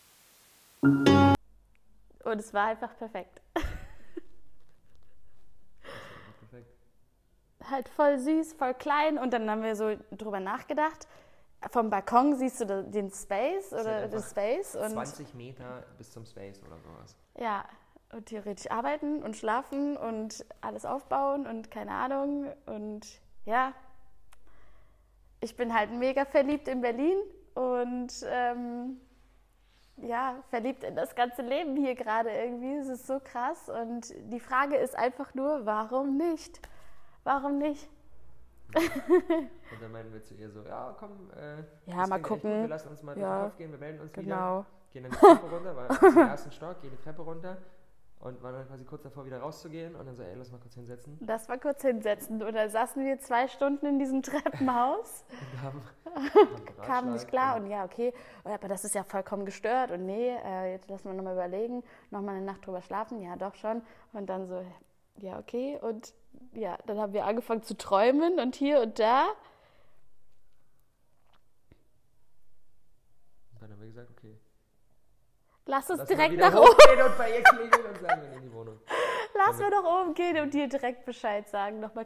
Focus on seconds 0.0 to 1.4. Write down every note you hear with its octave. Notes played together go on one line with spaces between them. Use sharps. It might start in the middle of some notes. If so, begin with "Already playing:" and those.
C#3 F6
G2 C#4